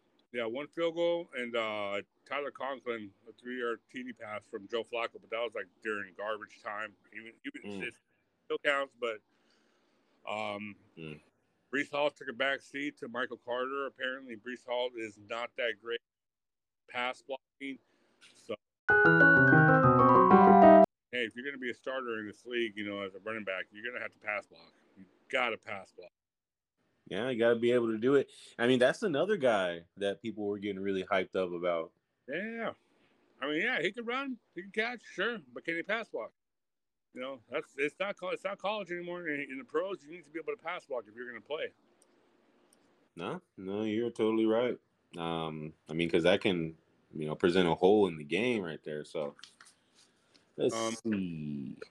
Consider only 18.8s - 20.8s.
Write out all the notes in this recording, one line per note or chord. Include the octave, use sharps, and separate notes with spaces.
G#4 F#6
E3 F6
C#4 F#6
C3 F#6
G6
D#3
F6
C4 E6
B2 D#6
C4 C#6
B5
F#3 C6
G3 F#5
F5
G3
F5
D#4 E5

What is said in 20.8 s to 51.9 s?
hey, if you're going to be a starter in this league, you know, as a running back, you're going to have to pass block. You got to pass block. Yeah, you got to be able to do it. I mean, that's another guy that people were getting really hyped up about. Yeah. I mean, yeah, he can run, he can catch, sure, but can he pass block? You know, that's it's not it's not college anymore. In, in the pros, you need to be able to pass block if you're going to play. No, no, you're totally right. Um, I mean, because that can you know present a hole in the game right there. So let's Um, see.